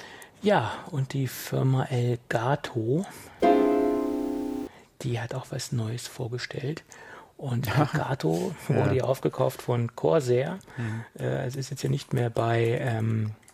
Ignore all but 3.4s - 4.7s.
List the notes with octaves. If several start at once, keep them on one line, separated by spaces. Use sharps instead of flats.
C4 D4 E4 F4 G#4 C5